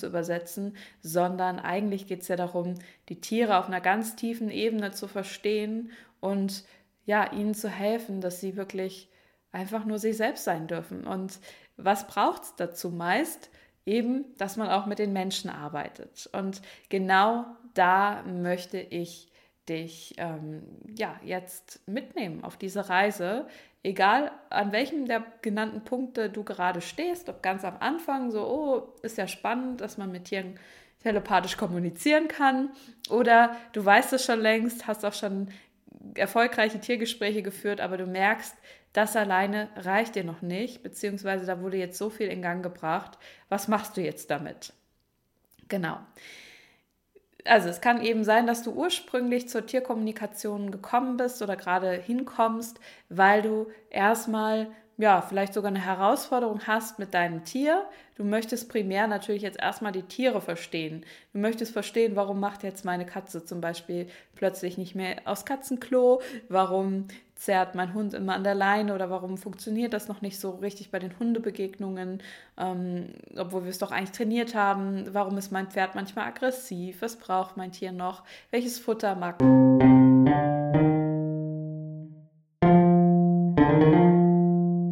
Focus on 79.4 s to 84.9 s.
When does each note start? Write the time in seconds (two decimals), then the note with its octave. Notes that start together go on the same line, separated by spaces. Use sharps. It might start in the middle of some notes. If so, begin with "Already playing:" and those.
Already playing: C3
79.80 C3
80.26 D3
80.74 D#3
82.62 F3
83.58 D3
83.69 D#3
83.81 D#3
83.93 F3